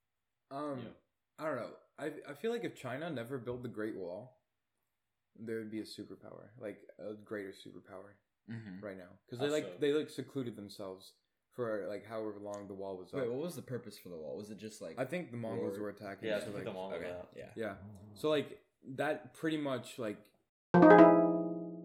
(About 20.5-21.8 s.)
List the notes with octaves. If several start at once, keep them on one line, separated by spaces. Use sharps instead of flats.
F3
D#4
G#4
E4